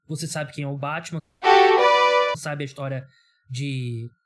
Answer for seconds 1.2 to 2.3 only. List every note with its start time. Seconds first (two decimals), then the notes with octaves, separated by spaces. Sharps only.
1.43 F#4 G4 A4
1.79 B4 D5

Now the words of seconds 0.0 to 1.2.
você sabe quem é o Batman,